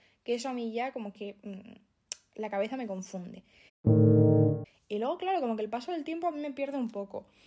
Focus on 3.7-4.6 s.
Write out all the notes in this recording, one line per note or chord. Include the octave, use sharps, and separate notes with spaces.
A2 D3 D#3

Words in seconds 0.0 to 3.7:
Que eso a mí ya como que mm, la cabeza me confunde.